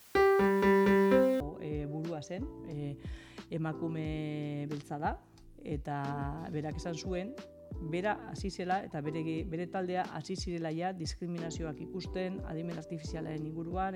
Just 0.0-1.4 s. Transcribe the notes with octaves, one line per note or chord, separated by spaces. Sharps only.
G4
G3
G3
G3
C4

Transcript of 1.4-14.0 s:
e, burua zen, e, emakume beltza da, eta berak esan zuen, bera hasi zela eta bere, bere taldea hasi zirela ja diskriminazioak ikusten adimen artifizialaren inguruan